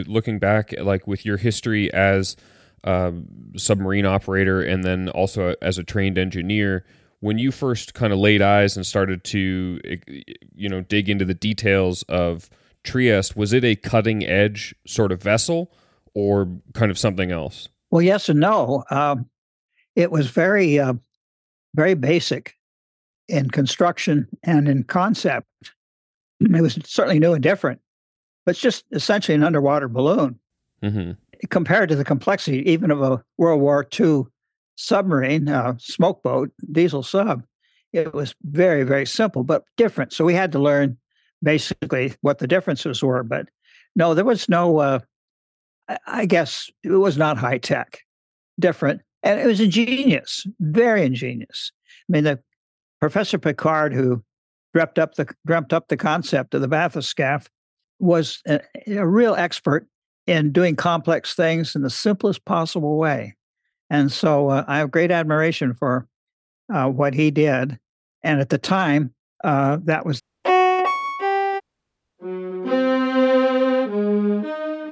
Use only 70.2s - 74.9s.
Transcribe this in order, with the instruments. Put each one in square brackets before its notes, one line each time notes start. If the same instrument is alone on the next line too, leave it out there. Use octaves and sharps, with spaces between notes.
[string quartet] F#4
C#6
G4
[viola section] F#3
C4
G#3
D#4